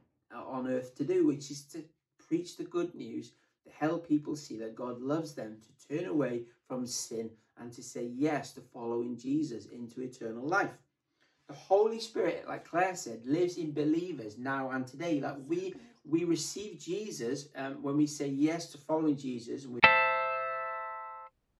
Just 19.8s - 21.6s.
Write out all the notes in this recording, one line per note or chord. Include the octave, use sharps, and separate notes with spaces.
C5 E5 A5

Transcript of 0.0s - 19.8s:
uh, on earth to do, which is to preach the good news, to help people see that God loves them, to turn away from sin, and to say yes to following Jesus into eternal life. The Holy Spirit, like Claire said, lives in believers now and today. That we we receive Jesus um, when we say yes to following Jesus and we